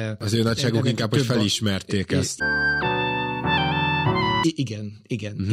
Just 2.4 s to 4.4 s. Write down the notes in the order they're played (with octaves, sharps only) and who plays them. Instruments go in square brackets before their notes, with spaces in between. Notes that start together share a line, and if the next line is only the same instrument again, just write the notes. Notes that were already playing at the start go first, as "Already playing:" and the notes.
Already playing: [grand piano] D2 D3 A3 C4 [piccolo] G6
[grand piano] B2 F#3 B3 D4 [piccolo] A5
[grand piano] E2 D3 F#3 [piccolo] A5
[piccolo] G5
A5
[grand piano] B1 A2 F#3 [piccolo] B5
[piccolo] C6
B5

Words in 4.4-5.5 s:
Igen, igen, uh-huh.